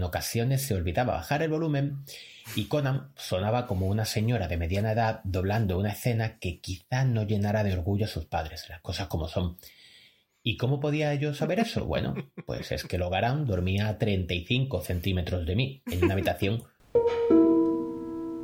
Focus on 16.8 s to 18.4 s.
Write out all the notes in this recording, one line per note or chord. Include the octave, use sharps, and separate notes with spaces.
A#4
E4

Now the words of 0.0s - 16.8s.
ocasiones se olvidaba bajar el volumen y Conan sonaba como una señora de mediana edad doblando una escena que quizá no llenara de orgullo a sus padres, las cosas como son. ¿Y cómo podía yo saber eso? Bueno, pues es que Logarán dormía a 35 centímetros de mí, en una habitación